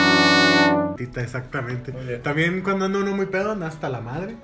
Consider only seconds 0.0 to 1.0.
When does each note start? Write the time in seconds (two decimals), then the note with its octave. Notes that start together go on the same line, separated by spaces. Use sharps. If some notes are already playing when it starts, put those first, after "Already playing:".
Already playing: F#2 E3 D4 F#4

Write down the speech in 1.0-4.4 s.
tita, exactamente. También cuando anda uno muy pedo, anda hasta la madre.